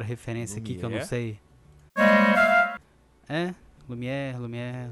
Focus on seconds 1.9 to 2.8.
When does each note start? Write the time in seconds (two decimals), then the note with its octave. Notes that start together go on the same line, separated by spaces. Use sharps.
1.97 G3 G#3 A#3 C5 C#5 D#5
2.35 E5 F5